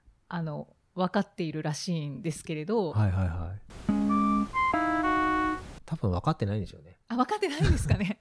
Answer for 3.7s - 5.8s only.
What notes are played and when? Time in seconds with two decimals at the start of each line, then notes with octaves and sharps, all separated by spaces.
3.89 G#3 C#4
4.10 D6
4.55 C6
4.74 D#4 E4 F5
5.03 F#4